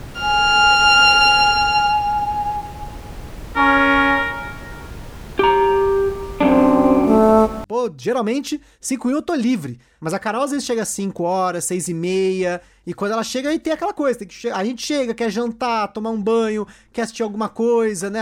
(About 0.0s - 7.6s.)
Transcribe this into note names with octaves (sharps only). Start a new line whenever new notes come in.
G#5 F6
C#4 A#4
G4 A#5
F#2 C4 D4
A3